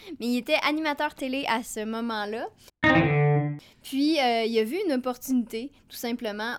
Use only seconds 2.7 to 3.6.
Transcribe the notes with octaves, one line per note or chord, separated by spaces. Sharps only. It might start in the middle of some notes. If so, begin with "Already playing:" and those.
D#4
C4
E3
D3